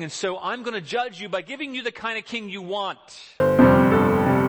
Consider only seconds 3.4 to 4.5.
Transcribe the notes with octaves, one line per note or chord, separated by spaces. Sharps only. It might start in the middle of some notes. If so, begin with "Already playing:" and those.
Already playing: G1 C5
F2 C3 G3 C5
G1 A4
C3 G3